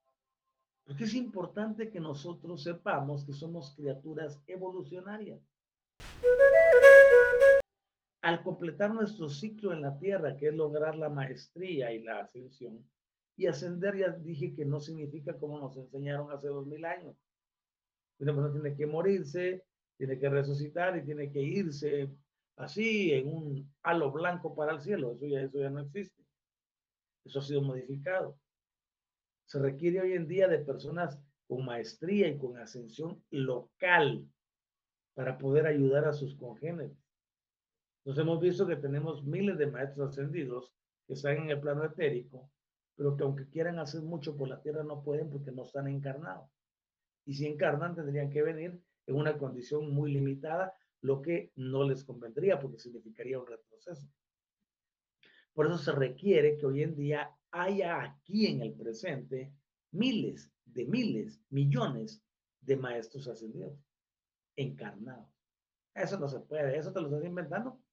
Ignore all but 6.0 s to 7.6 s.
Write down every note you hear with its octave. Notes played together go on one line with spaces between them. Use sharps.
B4
C#5
E5
B4
C#5
B4
C#5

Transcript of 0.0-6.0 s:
Porque es importante que nosotros sepamos que somos criaturas evolucionarias.